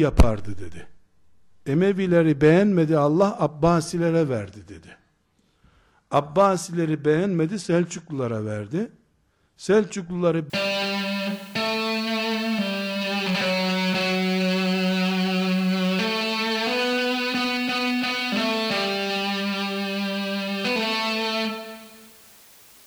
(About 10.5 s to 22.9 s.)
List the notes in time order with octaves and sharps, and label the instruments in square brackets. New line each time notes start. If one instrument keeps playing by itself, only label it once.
[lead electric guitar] G3
A3
G3
F#3
G3
F#3
F#3
A3
B3
B3
B3
B3
G3
A3
G3
B3
A3